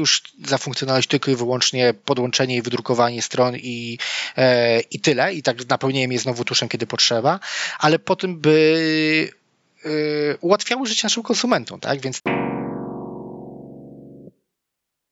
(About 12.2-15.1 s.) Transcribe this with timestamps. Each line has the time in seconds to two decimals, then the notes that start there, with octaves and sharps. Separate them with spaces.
12.26 C#2 B2 E3 F#3 A#3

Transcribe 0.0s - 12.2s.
już za funkcjonalność tylko i wyłącznie podłączenie i wydrukowanie stron i, e, i tyle, i tak napełnieniem je znowu tuszem, kiedy potrzeba, ale po tym, by ułatwiały życie naszym konsumentom, tak? Więc